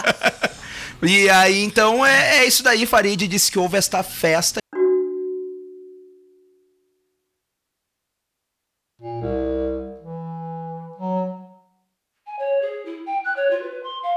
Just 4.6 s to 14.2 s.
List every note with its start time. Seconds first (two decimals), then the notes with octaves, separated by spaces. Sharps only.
4.73 D4 F#4
9.01 A#2
9.21 C2
10.00 E3
10.97 F#3
12.26 G#5
12.38 C#5
12.61 G#4
12.85 E4
13.05 G5
13.24 F#6
13.36 C#5
13.50 F4
13.62 B4
13.83 C6
14.03 F5